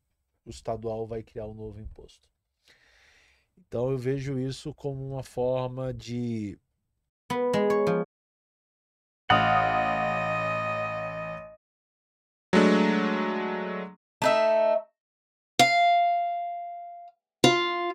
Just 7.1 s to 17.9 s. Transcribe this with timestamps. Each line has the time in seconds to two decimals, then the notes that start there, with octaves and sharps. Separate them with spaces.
7.30 B3
7.53 G#3
7.70 C#5
7.87 F3
9.30 A1 D#5 F5 F#5 D#6
12.53 F#3 G#3 A3 D4
14.22 A3 D#4 E5
15.59 F5
17.44 F4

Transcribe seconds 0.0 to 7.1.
O estadual vai criar um novo imposto. Então eu vejo isso como uma forma de,